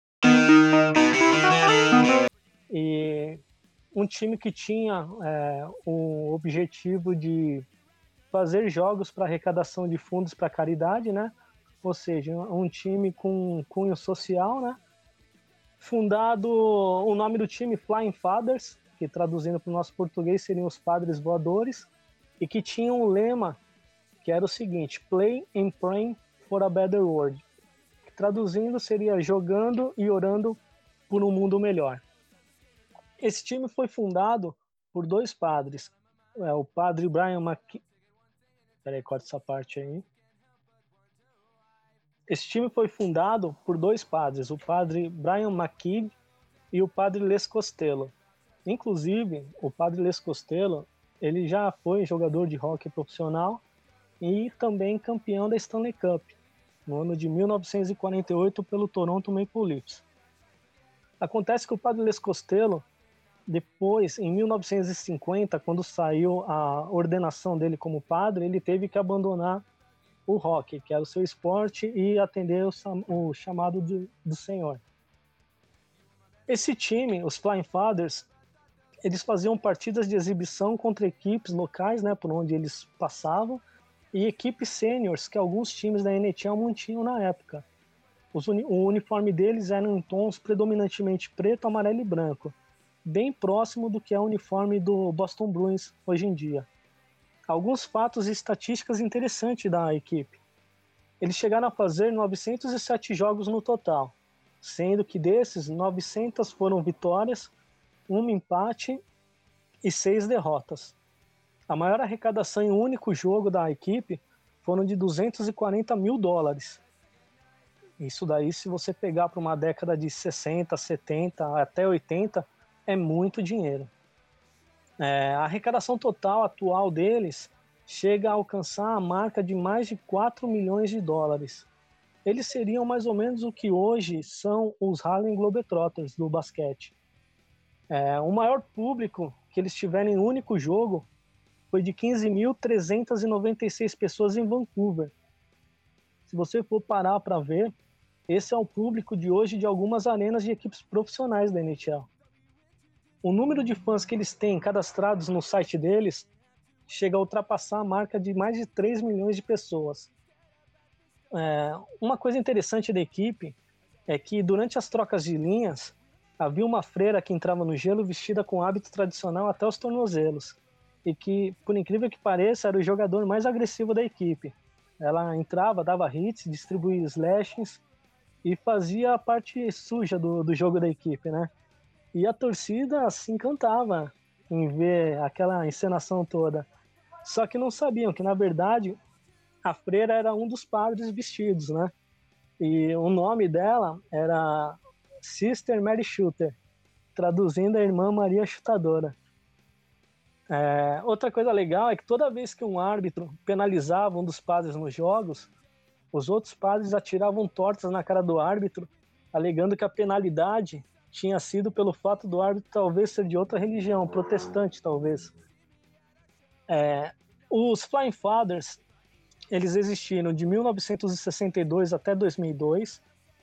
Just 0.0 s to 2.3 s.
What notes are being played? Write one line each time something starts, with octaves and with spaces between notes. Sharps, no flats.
D#3 B3
D#4
D#4
B2 D#4
C3
E4
D#3
F#4
E3
G4
D#3 A4
B3
B2 C4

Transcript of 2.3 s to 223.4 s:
e um time que tinha é, o objetivo de fazer jogos para arrecadação de fundos para caridade, né? Ou seja, um time com cunho social, né? Fundado o nome do time Flying Fathers, que traduzindo para o nosso português seriam os Padres Voadores, e que tinha um lema que era o seguinte: Play and Pray for a Better World. Traduzindo seria jogando e orando por um mundo melhor. Esse time foi fundado por dois padres, é, o padre Brian Mc... Peraí, corta essa parte aí. Esse time foi fundado por dois padres, o padre Brian McKeeb e o padre Les Costello. Inclusive, o padre Les Costello, ele já foi jogador de hockey profissional e também campeão da Stanley Cup no ano de 1948 pelo Toronto Maple Leafs. Acontece que o padre Les Costello, depois, em 1950, quando saiu a ordenação dele como padre, ele teve que abandonar o hockey, que era o seu esporte, e atender o, o chamado de, do Senhor. Esse time, os Flying Fathers, eles faziam partidas de exibição contra equipes locais, né, por onde eles passavam, e equipes sêniores que alguns times da NHL mantinham na época. Uni o uniforme deles era em tons predominantemente preto, amarelo e branco, bem próximo do que é o uniforme do Boston Bruins hoje em dia. Alguns fatos e estatísticas interessantes da equipe. Eles chegaram a fazer 907 jogos no total, sendo que desses 900 foram vitórias, um empate e seis derrotas. A maior arrecadação em um único jogo da equipe foram de 240 mil dólares. Isso daí, se você pegar para uma década de 60, 70 até 80, é muito dinheiro. É, a arrecadação total atual deles chega a alcançar a marca de mais de 4 milhões de dólares. Eles seriam mais ou menos o que hoje são os Harlem Globetrotters do basquete. É, o maior público que eles tiveram em um único jogo foi de 15.396 pessoas em Vancouver. Se você for parar para ver, esse é o público de hoje de algumas arenas de equipes profissionais da NHL. O número de fãs que eles têm cadastrados no site deles chega a ultrapassar a marca de mais de 3 milhões de pessoas. É, uma coisa interessante da equipe é que durante as trocas de linhas havia uma freira que entrava no gelo vestida com hábito tradicional até os tornozelos e que, por incrível que pareça, era o jogador mais agressivo da equipe. Ela entrava, dava hits, distribuía slashes e fazia a parte suja do, do jogo da equipe, né? E a torcida se encantava em ver aquela encenação toda. Só que não sabiam que, na verdade, a freira era um dos padres vestidos, né? E o nome dela era Sister Mary Shooter, traduzindo a irmã Maria Chutadora. É, outra coisa legal é que toda vez que um árbitro penalizava um dos padres nos jogos, os outros padres atiravam tortas na cara do árbitro, alegando que a penalidade tinha sido pelo fato do árbitro talvez ser de outra religião, protestante talvez. É, os Flying Fathers, eles existiram de 1962 até 2002